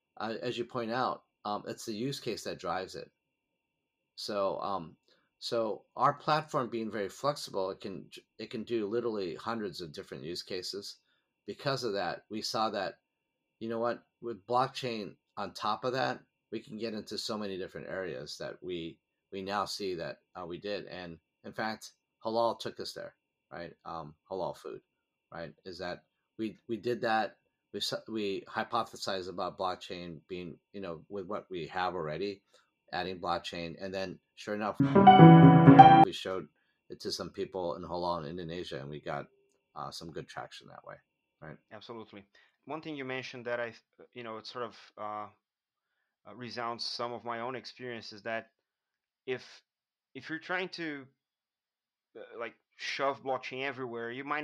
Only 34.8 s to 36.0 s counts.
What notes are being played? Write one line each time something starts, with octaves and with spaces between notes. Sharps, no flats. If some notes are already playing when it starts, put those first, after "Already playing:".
Already playing: C#3
G3
F#5
E3
C#3
C#3
G5